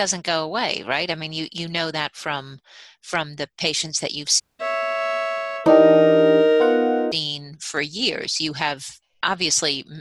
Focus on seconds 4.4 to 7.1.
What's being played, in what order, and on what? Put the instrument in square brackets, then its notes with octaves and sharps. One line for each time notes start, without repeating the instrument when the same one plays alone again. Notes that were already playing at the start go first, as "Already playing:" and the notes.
[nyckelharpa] C#5 E5
[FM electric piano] E3 D4 G4 [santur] D#4 [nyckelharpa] A#4
[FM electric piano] B3 F4 F#5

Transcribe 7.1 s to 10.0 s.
seen for years. You have obviously